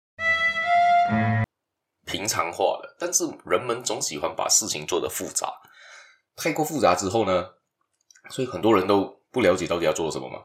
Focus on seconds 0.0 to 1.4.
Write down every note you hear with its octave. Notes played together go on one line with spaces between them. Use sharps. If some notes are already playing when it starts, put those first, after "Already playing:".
E5
F5
A2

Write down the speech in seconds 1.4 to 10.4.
平常化的，但是人们总喜欢把事情做得复杂，太过复杂之后呢，所以很多人都不了解到底要做什么嘛。